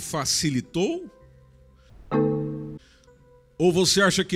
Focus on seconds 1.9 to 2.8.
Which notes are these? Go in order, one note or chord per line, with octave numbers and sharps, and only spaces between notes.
D3 A3 B3 D#4 A4 B4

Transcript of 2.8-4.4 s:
Ou você acha que